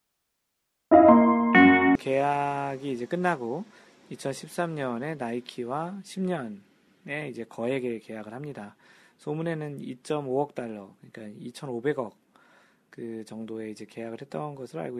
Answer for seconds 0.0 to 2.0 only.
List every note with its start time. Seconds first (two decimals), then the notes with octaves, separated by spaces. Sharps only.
0.91 E4 D#5 F5
1.08 A#3 C6
1.55 F#2 F#4